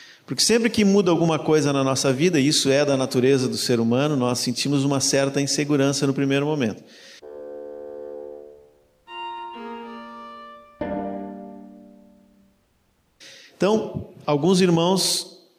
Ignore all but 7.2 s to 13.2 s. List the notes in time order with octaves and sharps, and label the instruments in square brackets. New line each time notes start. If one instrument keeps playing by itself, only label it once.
[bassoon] D2
[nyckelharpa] F4 A#5
A#3 G#4
D5
[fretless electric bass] G3 A3 A#3 D4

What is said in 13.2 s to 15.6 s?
Então, alguns irmãos